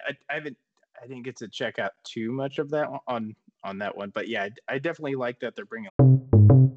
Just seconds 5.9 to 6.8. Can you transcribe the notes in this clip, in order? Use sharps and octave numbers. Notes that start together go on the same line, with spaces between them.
C3
G#2
C3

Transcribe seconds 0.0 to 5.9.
I, I, haven't, I didn't get to check out too much of that on on that one, but yeah, I, I definitely like that they're bringing